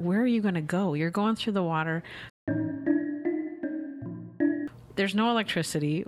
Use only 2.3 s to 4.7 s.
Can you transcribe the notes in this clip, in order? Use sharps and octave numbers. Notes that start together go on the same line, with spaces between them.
A2 E3 C#4 D#4
D4 E4
D#4 F4
C#4 D#4
A#2 F3
D4 E4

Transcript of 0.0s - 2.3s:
Where are you going to go? You're going through the water.